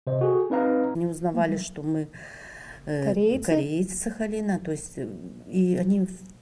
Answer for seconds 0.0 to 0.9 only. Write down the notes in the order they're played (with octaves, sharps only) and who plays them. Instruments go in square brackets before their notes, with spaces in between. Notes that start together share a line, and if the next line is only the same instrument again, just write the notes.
[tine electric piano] C3 C5 D#5
F#4 G#4 A4
C4 D#4 B4 F5 A#5